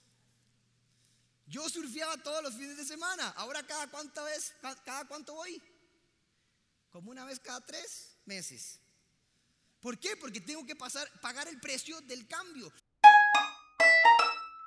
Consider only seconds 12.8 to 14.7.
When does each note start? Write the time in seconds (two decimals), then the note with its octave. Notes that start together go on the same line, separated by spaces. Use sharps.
13.04 G#5
13.34 D#6
13.80 E5
14.05 A#5
14.19 E6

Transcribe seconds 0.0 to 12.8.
Yo surfeaba todos los fines de semana. Ahora cada cuánta vez, cada cuánto voy? Como una vez cada tres meses. ¿Por qué? Porque tengo que pagar el precio del cambio.